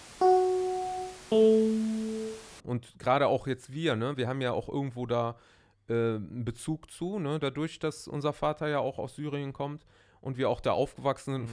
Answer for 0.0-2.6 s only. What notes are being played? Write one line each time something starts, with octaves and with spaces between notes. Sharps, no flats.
F#4
A3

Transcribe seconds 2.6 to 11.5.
Und gerade auch jetzt wir, ne? Wir haben ja auch irgendwo da äh, einen Bezug zu, ne? Dadurch, dass unser Vater ja auch aus Syrien kommt und wir auch da aufgewachsen sind und Mhm.